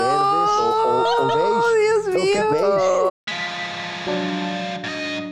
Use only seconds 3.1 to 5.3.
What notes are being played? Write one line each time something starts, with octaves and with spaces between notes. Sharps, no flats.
F3 G#3 B6
F#3 D4
G#2 D#5